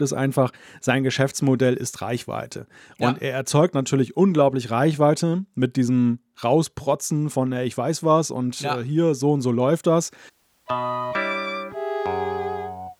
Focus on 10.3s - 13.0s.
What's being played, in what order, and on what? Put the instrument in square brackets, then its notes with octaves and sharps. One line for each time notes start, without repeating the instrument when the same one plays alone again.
[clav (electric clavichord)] B2 A5 [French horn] D#5 [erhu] B5 [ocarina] D#6
[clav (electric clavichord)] G3 D4 E4 [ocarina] C#5 [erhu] D6
[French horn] G4 [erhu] G#4 [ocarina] E5
[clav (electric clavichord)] F#2 [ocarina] F#5